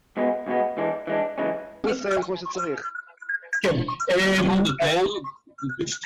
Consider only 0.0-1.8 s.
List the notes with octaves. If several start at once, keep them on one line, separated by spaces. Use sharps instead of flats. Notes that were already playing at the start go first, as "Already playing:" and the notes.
C#2 B2 G#3 B3
C#2 B2 G#3 B3
E3 G#3 D4
E3 G#3 D4
F#2 C#3 E3 G#3 C#4